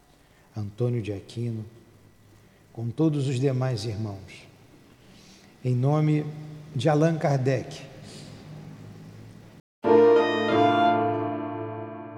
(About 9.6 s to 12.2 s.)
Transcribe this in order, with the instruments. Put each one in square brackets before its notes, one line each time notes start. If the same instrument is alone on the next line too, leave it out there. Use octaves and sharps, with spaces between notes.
[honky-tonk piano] A2 A3 D4 F4 [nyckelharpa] A#4
[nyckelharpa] D#5
[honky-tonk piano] A2 A3 D4 F4 [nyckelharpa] F5